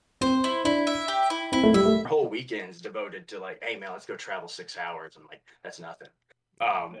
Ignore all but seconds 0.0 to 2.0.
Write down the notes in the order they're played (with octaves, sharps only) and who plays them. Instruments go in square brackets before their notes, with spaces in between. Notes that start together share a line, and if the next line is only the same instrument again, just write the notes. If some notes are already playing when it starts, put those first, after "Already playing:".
[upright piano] C4 [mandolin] C5
[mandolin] E4
[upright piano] D4 [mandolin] E4
[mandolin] E5
G4
E4
[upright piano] C4 [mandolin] E4
[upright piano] A3
[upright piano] G3 [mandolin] E5
[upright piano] A3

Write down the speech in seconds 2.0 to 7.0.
whole weekend's devoted to like, hey man, let's go travel six hours, and like that's nothing. Um,